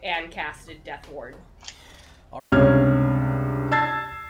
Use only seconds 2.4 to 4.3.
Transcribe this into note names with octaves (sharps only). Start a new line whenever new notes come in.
C#2 G2 C3 C#4 F6 G#6
A5 E6 G#6 A6 C7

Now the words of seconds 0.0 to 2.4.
and casted Death Ward. All